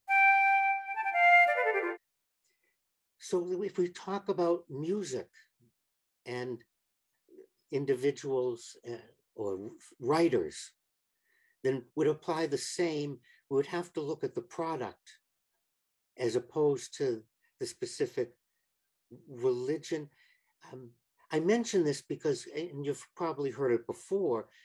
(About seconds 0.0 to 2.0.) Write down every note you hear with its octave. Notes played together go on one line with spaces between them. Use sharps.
G5
G5
A5
G5
F5
D5
B4
A4
G4
F4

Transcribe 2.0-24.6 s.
So if we talk about music and individuals uh, or writers then would apply the same. We would have to look at the product as opposed to the specific religion. Um, I mention this because, and you've probably heard it before,